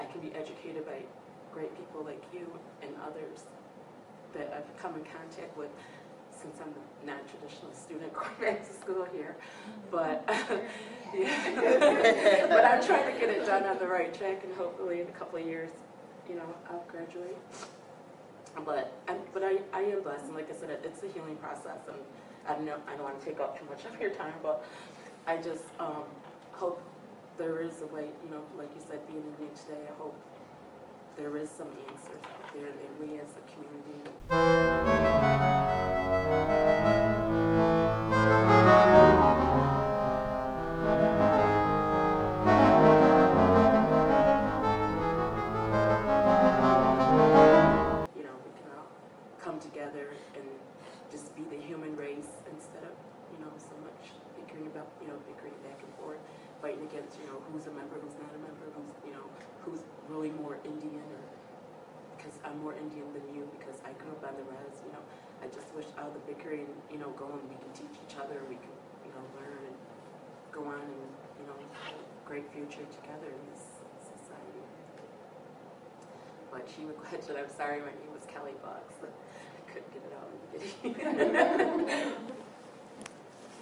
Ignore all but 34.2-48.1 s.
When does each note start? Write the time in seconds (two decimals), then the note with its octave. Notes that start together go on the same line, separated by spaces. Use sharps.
34.31 E3 C5
34.58 D#2
34.85 A3 C#5
35.04 E5
35.13 C#3
35.22 F#5
35.40 F#3 F#5
35.67 F#2 E5
35.93 F#2 E5
36.11 E5
36.21 D#3
36.30 F#5
36.48 G#3 E5
36.66 E5
36.76 A2
36.84 E5
37.02 A2
37.29 E3
37.56 A3
37.84 A2
38.11 A2 C5
38.29 A4
38.38 F#3
38.48 G#4
38.65 G#3 F#4
38.92 D#2 D#4
39.19 D#2 C#4
39.38 C4
39.47 C#3
39.55 C4
39.74 G#3
40.01 C3
40.28 C3
40.55 E3
40.82 G#3 A3
41.01 A3
41.10 G#2
41.19 C4
41.31 A4
41.36 G#2 G#4
41.63 D#3
41.91 F#3
42.19 G#2
42.46 A3 F#4
42.57 C#4
42.63 C4
42.72 D#3
42.81 A3
42.99 F#3 C4
43.18 C4
43.27 F#2
43.36 A3
43.54 A3 C4
43.72 A3
43.80 D#3
43.91 C4
44.08 G#3 C#4
44.26 C#4
44.35 G#2
44.44 C4
44.62 G#2 A4
44.81 A4
44.90 E3
44.99 G#4
45.16 A2 F#4
45.35 G#4
45.44 A2
45.53 A4
45.70 G#3 C5
45.89 A4
45.98 G#3
46.07 C#4
46.25 F#3 C4
46.44 C4
46.52 C3
46.62 C4
46.79 A3
46.98 C4
47.07 D#3
47.16 A3
47.33 G#3 C#4
47.52 E4
47.60 D#2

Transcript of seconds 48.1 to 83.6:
you know, we can come together and just be the human race instead of, you know, so much bickering about, you know, bickering back and forth, fighting against, you know, who's a member, who's not a member, who's, you know, who's really more Indian or because I'm more Indian than you because I grew up on the res, you know. I just wish all the bickering, you know, go and we can teach each other, we can, you know, learn and go on and, you know, have a great future together in this. But she I'm sorry, my name was Kelly but I couldn't get it out in the beginning.